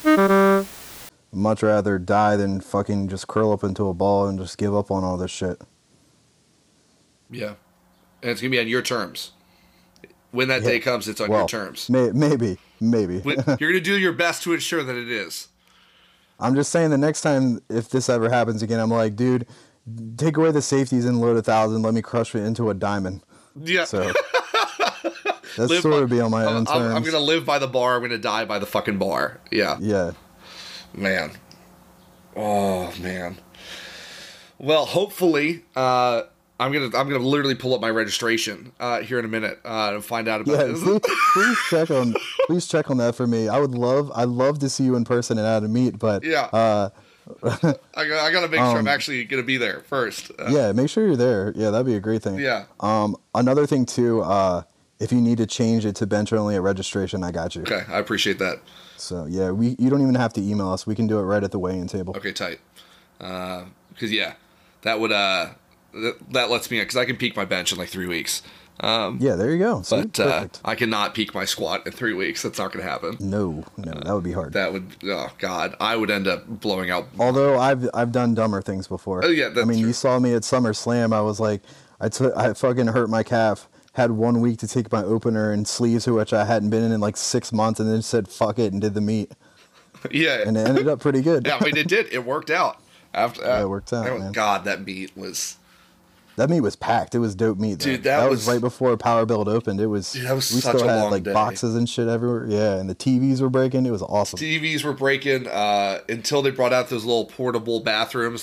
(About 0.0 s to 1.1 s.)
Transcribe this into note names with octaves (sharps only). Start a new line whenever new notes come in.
D#4
G3
G3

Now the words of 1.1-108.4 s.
much rather die than fucking just curl up into a ball and just give up on all this shit. Yeah. And it's going to be on your terms. When that Yeah. day comes, it's on well, your terms. May, maybe, maybe. You're going to do your best to ensure that it is. I'm just saying the next time, if this ever happens again, I'm like, dude, take away the safeties and load a thousand. Let me crush it into a diamond. Yeah. So that's Live sort by- of be on my I'm, own I'm- terms. I'm going to live by the bar. I'm going to die by the fucking bar. Yeah. yeah. Man. Oh man. Well, hopefully, uh, I'm gonna I'm gonna literally pull up my registration uh, here in a minute uh, and find out about Yeah, this. please, please check on please check on that for me. I would love I'd love to see you in person and how to meet, but Yeah. uh, I, got- I gotta make sure I'm Um, actually gonna be there first. Uh, yeah, make sure you're there. Yeah, that'd be a great thing. Yeah. Um, another thing too, uh, if you need to change it to bench only at registration, I got you. Okay, I appreciate that. So yeah, we you don't even have to email us. We can do it right at the weigh-in table. Okay, tight. Because yeah, that would uh that, that lets me because I can peak my bench in like three weeks. Um, Yeah, there you go. See? but uh, I cannot peak my squat in three weeks. That's not gonna happen. no, no, that would be hard. That would oh god, I would end up blowing out. Although I've I've done dumber things before. Oh, yeah, I mean, true. you saw me at SummerSlam. I was like, I took I fucking hurt my calf. Had one week to take my opener and sleeves, which I hadn't been in in like six months, and then said fuck it and did the meet, yeah, and it ended up pretty good. yeah, I mean, it did. It worked out. After Yeah, it worked out, man. God, that meet was That meet was packed. It was dope meet. though. Dude, that was, was- right before Power Build opened. It was. Dude, that was we such still a had long like day. boxes and shit everywhere. Yeah, and the TVs were breaking. It was awesome. TVs were breaking uh, until they brought out those little portable bathrooms.